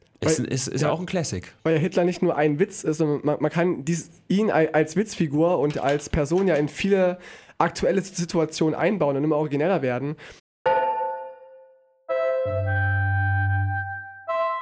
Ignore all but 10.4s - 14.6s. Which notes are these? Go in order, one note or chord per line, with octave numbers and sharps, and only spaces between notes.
C5 E5 A5
C5 E5
G2 E5
G5
E5 C6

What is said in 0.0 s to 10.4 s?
Weil- ist, ist ja. auch ein Classic. Weil ja Hitler nicht nur ein Witz ist, sondern man, man kann dies, ihn al- als Witzfigur und als Person ja in viele aktuelle Situationen einbauen und immer origineller werden.